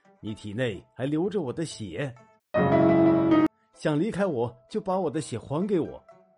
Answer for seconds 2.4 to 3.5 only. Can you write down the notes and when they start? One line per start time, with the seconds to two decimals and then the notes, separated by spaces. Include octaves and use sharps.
2.54 G#1 F#2 C#3 D#5
2.72 E4
2.89 E4
3.06 E4
3.31 D#4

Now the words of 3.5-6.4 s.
想离开我就把我的血还给我。”